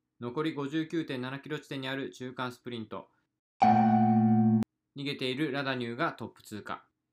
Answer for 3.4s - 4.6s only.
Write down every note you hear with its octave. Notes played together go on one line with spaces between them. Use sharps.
A#2 A3 F#5 G5